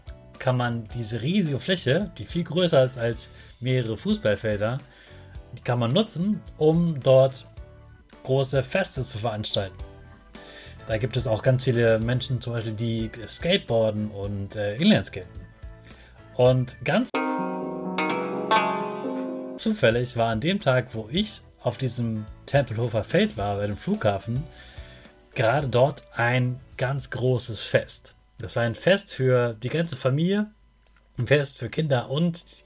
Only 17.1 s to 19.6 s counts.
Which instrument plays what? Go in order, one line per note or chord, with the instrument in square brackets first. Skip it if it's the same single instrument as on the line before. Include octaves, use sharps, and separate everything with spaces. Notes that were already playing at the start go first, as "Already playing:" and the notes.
[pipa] D#3 [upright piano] C4
[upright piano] F#3
E2
F#3
[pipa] D#3
[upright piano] C#2 [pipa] E3
[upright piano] C#2
[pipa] A3
[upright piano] F#3 [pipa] G#3
[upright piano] F#3
C4
E4